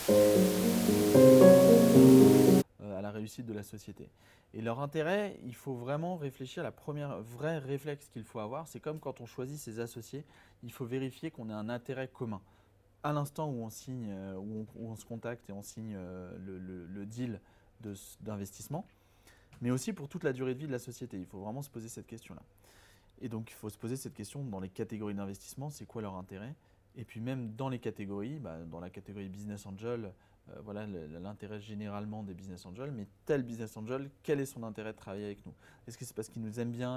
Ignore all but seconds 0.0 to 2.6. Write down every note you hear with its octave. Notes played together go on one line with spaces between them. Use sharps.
G#2 C5
F#3
A#3
G#2
C3 C5
F#3 C#5
A#3
C3
G#2
F#3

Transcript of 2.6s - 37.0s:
euh, à la réussite de la société. Et leur intérêt, il faut vraiment réfléchir, la première vraie réflexe qu'il faut avoir, c'est comme quand on choisit ses associés, il faut vérifier qu'on ait un intérêt commun. À l'instant où on signe, euh, où on, se contacte et on signe euh, le, deal d'investissement, mais aussi pour toute la durée de vie de la société. Il faut vraiment se poser cette question-là. Et donc, il faut se poser cette question dans les catégories d'investissement, c'est quoi leur intérêt? Et puis même dans les catégories, bah, dans la catégorie business angel, euh, voilà l'intérêt généralement des business angels, mais tel business angel, quel est son intérêt de travailler avec nous? Est-ce que c'est parce qu'il nous aime bien?